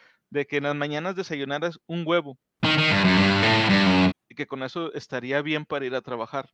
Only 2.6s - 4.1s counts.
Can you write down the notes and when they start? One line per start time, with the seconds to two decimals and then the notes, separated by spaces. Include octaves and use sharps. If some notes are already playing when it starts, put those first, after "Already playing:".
2.65 D#3
2.78 D#3
2.91 G2
3.04 F#2
3.17 G2
3.43 A2
3.69 G2
3.87 F#2